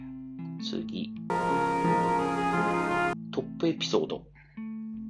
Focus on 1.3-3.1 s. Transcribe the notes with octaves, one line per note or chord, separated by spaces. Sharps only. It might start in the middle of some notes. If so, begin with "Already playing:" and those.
Already playing: F3 G#3 A#4
C#3
F3 G#3
C#3 G#4
G#4
F3 G#3 F4
D#4
D#4
C#3 F4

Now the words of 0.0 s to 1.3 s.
次、